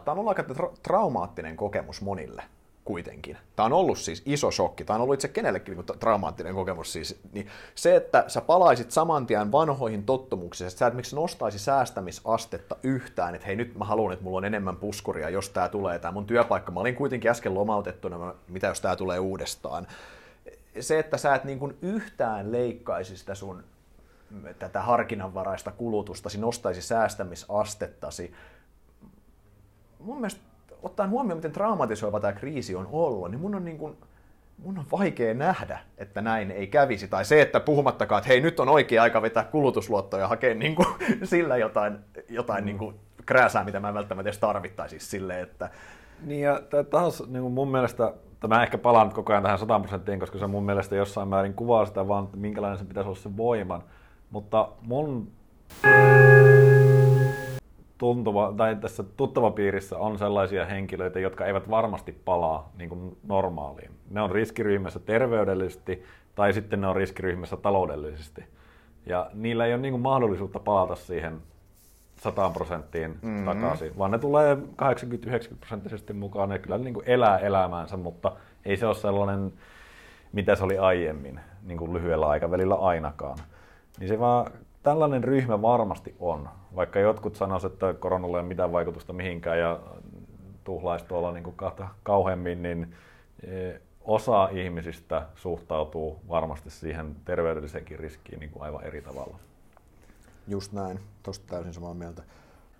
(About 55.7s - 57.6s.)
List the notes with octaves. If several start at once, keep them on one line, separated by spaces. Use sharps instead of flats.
C3 G#4